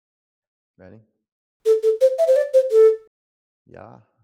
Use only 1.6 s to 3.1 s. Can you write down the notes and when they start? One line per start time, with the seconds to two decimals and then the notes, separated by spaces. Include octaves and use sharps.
1.65 A4
1.83 A4
2.01 C5
2.18 E5
2.27 C5
2.36 D5
2.53 C5
2.71 A4